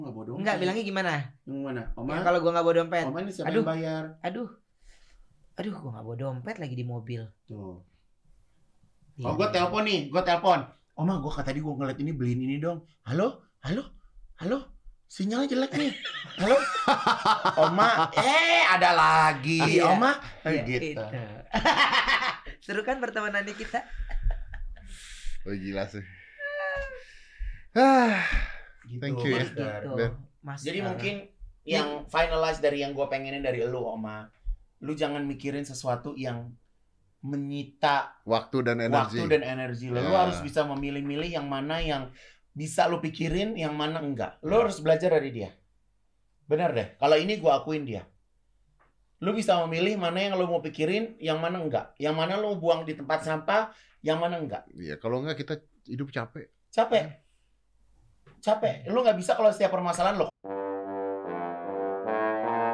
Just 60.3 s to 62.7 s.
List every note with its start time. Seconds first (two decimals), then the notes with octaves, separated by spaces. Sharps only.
60.45 G2
60.85 G2
61.24 F2
61.64 G2
62.04 A2
62.43 A#2